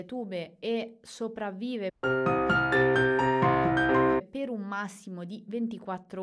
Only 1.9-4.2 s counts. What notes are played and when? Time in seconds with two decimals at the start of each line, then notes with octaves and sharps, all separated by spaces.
2.03 C3 F6
2.26 C2 D#6
2.50 C2 F6
2.72 C3 A6
2.96 C3 G6
3.19 C3 A#5
3.42 C2 C6
3.65 C2
3.77 G6
3.89 C3
3.94 C6